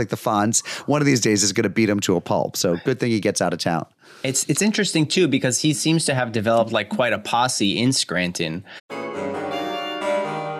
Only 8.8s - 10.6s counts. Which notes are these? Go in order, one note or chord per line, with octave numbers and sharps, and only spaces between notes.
A#2 E3 A3 B3 C#4 G#4
G2 C#3
D#3 F#3 G3
F#3 D#4 F#4 D5 F5
G3 G#3 D4
D#3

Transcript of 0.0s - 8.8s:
like the Fonz one of these days is going to beat him to a pulp. So good thing he gets out of town. It's it's interesting too because he seems to have developed like quite a posse in Scranton